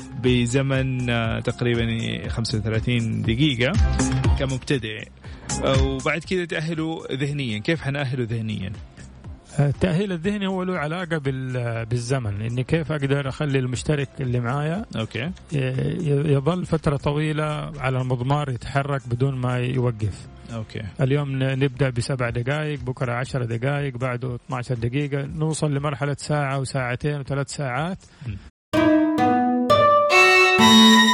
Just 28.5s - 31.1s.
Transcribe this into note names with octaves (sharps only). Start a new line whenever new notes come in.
D#4 E4
B3
D5
F#4 E6
A3 B5 A#6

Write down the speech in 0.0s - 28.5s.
بزمن آه تقريبا 35 دقيقة كمبتدئ. وبعد كذا تأهلوا ذهنيا. كيف حنأهله ذهنيا؟ التأهيل الذهني هو له علاقة بالزمن. إني كيف أقدر أخلي المشترك اللي معايا أوكي. يظل فترة طويلة على المضمار يتحرك بدون ما يوقف. okay. اليوم نبدأ بسبع دقائق بكرة عشر دقائق بعده 12 دقيقة. نوصل لمرحلة ساعة وساعتين وثلاث ساعات م.